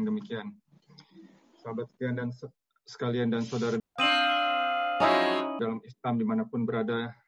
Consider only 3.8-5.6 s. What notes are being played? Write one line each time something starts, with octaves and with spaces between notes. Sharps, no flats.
C4 D4 F5 D#6 D#7 F#7
F3 F#3 G#3 C#4 D#4 E4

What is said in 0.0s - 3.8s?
demikian. Sahabat sekalian dan sekalian dan saudara